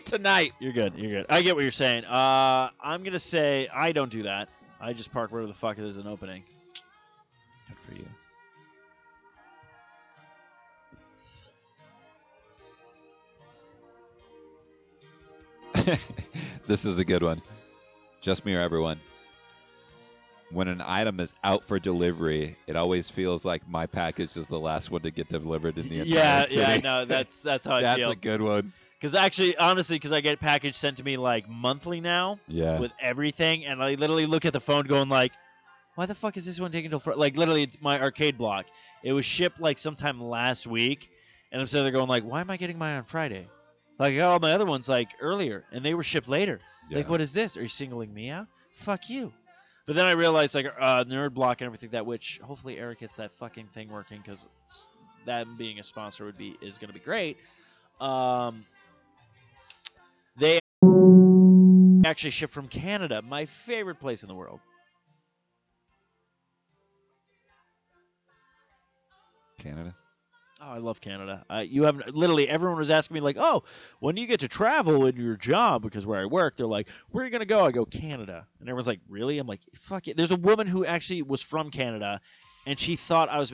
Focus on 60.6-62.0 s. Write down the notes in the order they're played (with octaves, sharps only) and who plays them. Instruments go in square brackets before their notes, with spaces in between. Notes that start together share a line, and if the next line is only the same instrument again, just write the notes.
[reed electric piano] F#3